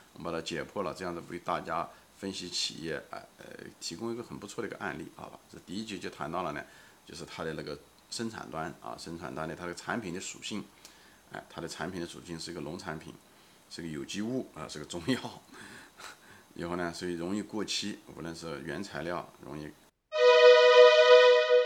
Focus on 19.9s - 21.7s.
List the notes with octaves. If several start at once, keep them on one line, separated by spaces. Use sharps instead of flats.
B4 D#5